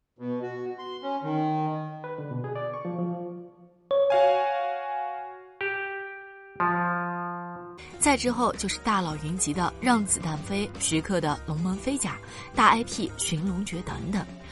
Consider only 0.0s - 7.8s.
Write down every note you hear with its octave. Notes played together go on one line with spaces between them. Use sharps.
B2
F#4
C6
C#4
D#3
B4
D3
B2
G#4
D5
C#6
F3
F3
C#5
F#4 F5 G#5
G4
F3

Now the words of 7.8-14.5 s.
再之后就是大佬云集的《让子弹飞》，徐克的《龙门飞甲》，大 IP《寻龙诀》等等。